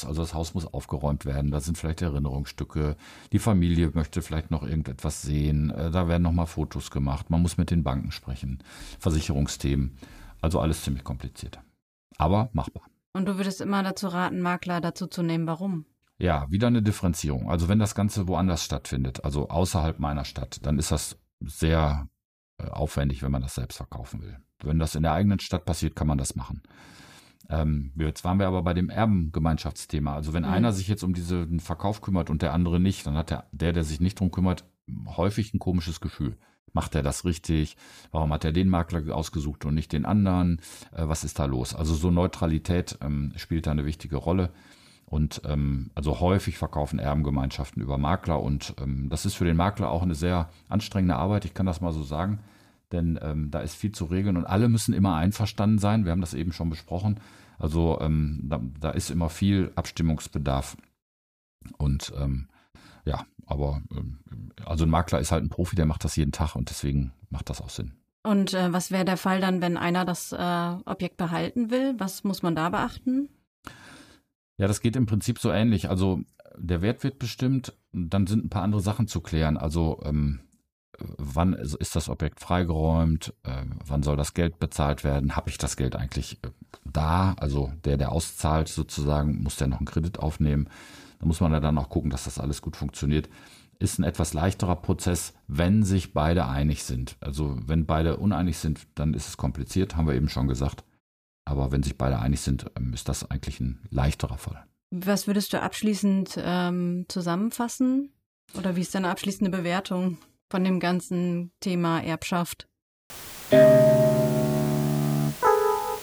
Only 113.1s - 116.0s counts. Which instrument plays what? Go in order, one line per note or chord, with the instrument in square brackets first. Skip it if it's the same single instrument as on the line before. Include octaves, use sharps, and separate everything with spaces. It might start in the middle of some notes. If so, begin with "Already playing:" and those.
[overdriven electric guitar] D2 [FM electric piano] C3 [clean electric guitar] D#5
[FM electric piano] G#4 A4 B4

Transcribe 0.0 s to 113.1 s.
Also das Haus muss aufgeräumt werden, da sind vielleicht Erinnerungsstücke, die Familie möchte vielleicht noch irgendetwas sehen, äh, da werden nochmal Fotos gemacht, man muss mit den Banken sprechen, Versicherungsthemen, also alles ziemlich kompliziert. Aber machbar. Und du würdest immer dazu raten, Makler dazu zu nehmen, warum? Ja, wieder eine Differenzierung. Also wenn das Ganze woanders stattfindet, also außerhalb meiner Stadt, dann ist das sehr äh, aufwendig, wenn man das selbst verkaufen will. Wenn das in der eigenen Stadt passiert, kann man das machen. Ähm, jetzt waren wir aber bei dem Erbengemeinschaftsthema. Also wenn mhm. einer sich jetzt um diesen Verkauf kümmert und der andere nicht, dann hat der, der, der sich nicht drum kümmert, häufig ein komisches Gefühl. Macht er das richtig? Warum hat er den Makler ausgesucht und nicht den anderen? Äh, was ist da los? Also so Neutralität ähm, spielt da eine wichtige Rolle. Und ähm, also häufig verkaufen Erbengemeinschaften über Makler und ähm, das ist für den Makler auch eine sehr anstrengende Arbeit, ich kann das mal so sagen, denn ähm, da ist viel zu regeln und alle müssen immer einverstanden sein. Wir haben das eben schon besprochen. Also ähm, da, da ist immer viel Abstimmungsbedarf. Und ähm, ja, aber ähm, also ein Makler ist halt ein Profi, der macht das jeden Tag und deswegen macht das auch Sinn. Und äh, was wäre der Fall dann, wenn einer das äh, Objekt behalten will? Was muss man da beachten? Ja, das geht im Prinzip so ähnlich. Also der Wert wird bestimmt, dann sind ein paar andere Sachen zu klären. Also ähm, wann ist das Objekt freigeräumt, äh, wann soll das Geld bezahlt werden, habe ich das Geld eigentlich äh, da, also der, der auszahlt sozusagen, muss der noch einen Kredit aufnehmen, da muss man ja dann auch gucken, dass das alles gut funktioniert. Ist ein etwas leichterer Prozess, wenn sich beide einig sind. Also wenn beide uneinig sind, dann ist es kompliziert, haben wir eben schon gesagt. Aber wenn sich beide einig sind, ähm, ist das eigentlich ein leichterer Fall. Was würdest du abschließend ähm, zusammenfassen? Oder wie ist deine abschließende Bewertung von dem ganzen Thema Erbschaft?